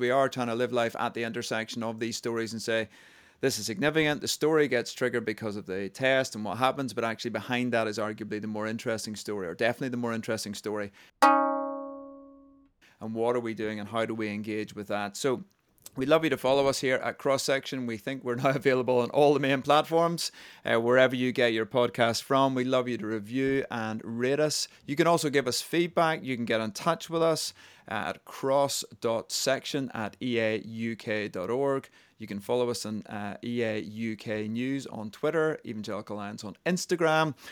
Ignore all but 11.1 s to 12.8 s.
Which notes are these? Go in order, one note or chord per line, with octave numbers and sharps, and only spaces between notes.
C#4 D#4